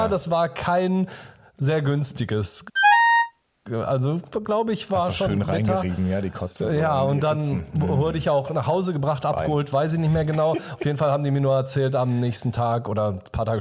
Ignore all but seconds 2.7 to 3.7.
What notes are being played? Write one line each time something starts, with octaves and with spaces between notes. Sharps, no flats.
G6
G#5
A#5